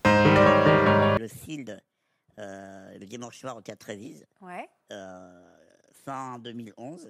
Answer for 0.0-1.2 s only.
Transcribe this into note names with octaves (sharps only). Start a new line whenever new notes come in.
G#2 C5
D#3 G3
D5
G#2 C#5
D#3 G3 D5
G#2 C#5
C#5